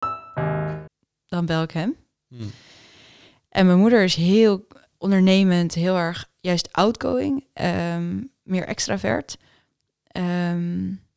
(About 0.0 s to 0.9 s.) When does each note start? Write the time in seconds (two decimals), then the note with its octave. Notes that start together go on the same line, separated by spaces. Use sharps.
0.03 E6
0.37 G#1 D#2